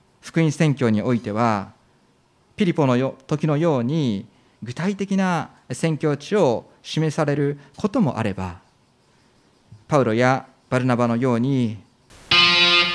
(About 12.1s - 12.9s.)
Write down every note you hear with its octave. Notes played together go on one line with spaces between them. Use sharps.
F3